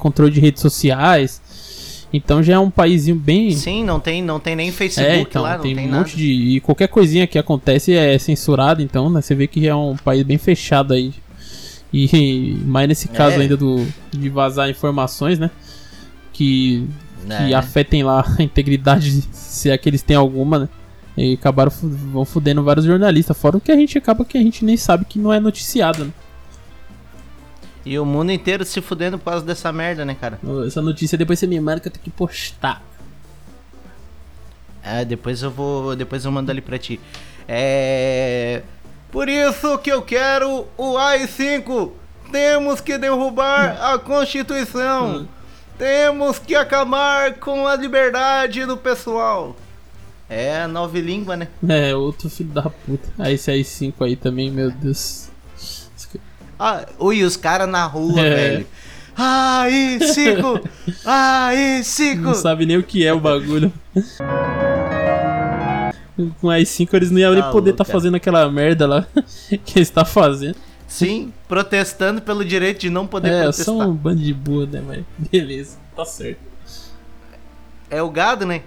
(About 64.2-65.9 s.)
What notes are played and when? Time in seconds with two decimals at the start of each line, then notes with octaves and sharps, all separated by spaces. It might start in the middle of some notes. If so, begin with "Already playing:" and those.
Already playing: D#2 C#3 C#5
64.28 F2 B4
64.44 D#2 C#5
64.59 D#3 C#5
64.75 F#2 C#5
64.86 C#5
64.91 F#2 D#5
65.06 D#3 F5
65.22 D#3
65.37 C#2
65.52 C#2
65.60 G#5
65.68 F#5